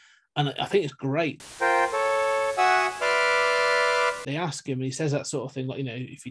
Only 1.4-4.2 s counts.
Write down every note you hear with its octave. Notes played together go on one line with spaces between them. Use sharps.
F4 A#4 C5 G5
A4 C#5
F#4 E5 F#5 G#5 D#6 E6
B4 D5 E5 C6 D6 F6